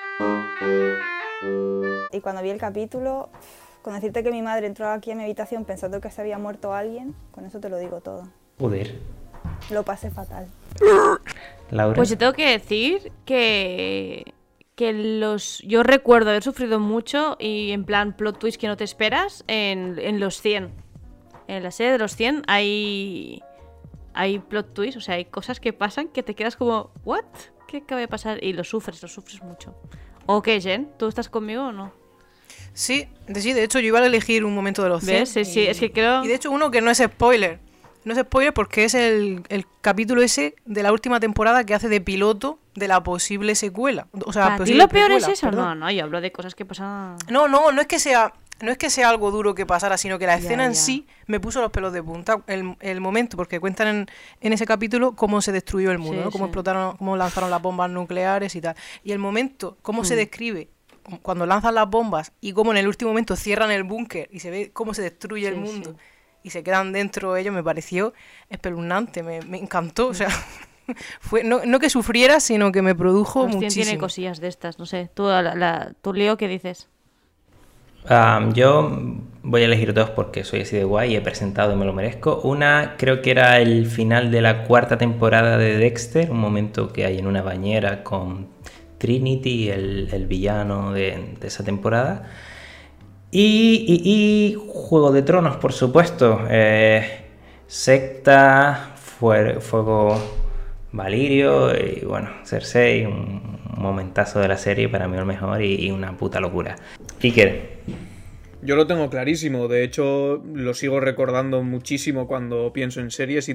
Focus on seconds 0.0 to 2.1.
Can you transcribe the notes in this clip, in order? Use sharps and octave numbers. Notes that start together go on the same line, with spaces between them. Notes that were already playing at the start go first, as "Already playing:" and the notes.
Already playing: G4
G#2
F#4
G2 G4
F#4
F4
A4
G2
D5